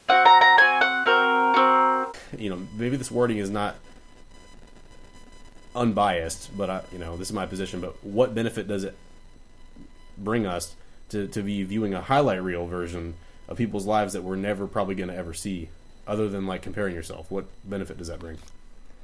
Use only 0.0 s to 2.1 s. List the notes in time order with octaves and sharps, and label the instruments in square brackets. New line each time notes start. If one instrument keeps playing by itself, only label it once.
[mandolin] C4 F#4 F#5
A#5
A#5
C4 F#4 G#5
F#5
C4 F#4 A#4
C4 F#4